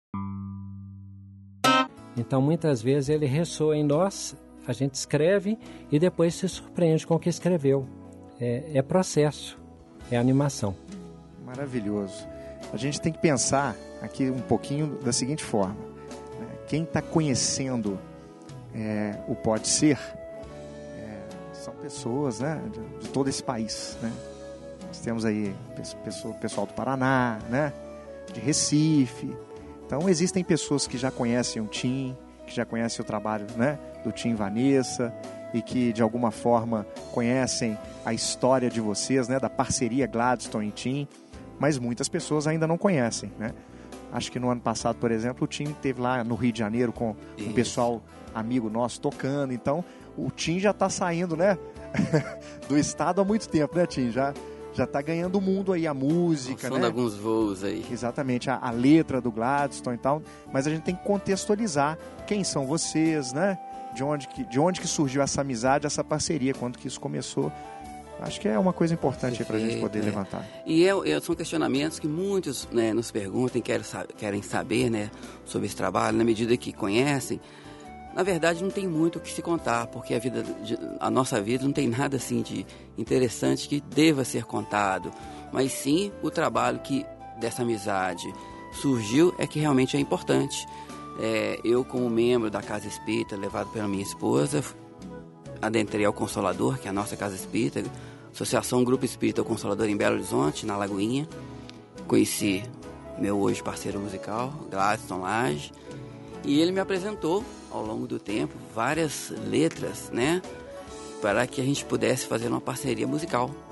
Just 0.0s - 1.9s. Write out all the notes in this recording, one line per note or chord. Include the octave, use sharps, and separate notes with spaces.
G2
C4 C#4 D#4